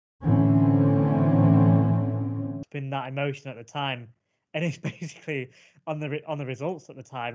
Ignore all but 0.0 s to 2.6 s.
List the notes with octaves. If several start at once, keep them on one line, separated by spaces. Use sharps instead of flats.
A2 D3 E3 C4 C#4